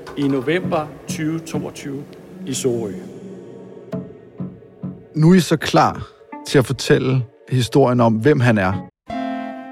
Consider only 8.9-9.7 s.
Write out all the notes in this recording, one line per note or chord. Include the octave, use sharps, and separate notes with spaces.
A3 C4 E5 F5